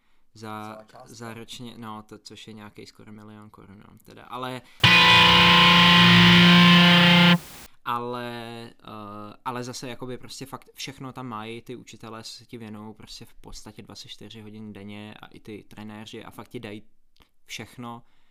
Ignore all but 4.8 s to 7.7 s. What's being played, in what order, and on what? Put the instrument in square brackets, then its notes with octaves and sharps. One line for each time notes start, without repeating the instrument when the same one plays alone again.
[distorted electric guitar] F3 B4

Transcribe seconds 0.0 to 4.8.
za, za ročně, no, to, což je nějaký skoro milion korun, no, teda, ale,